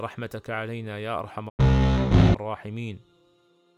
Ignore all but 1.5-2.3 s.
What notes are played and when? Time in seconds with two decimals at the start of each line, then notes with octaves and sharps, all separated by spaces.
1.60 C2
2.11 G#1 F2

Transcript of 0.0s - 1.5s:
رحمتك علينا يا أرحم